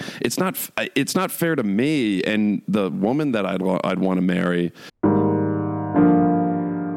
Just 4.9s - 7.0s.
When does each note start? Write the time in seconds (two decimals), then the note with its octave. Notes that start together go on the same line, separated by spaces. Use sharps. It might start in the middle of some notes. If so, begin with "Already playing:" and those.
5.03 G#2 D#3 G3 A#3
5.94 G2 D3 F3 A#3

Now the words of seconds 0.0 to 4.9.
it's not it's not fair to me and the woman that I'd I'd want to marry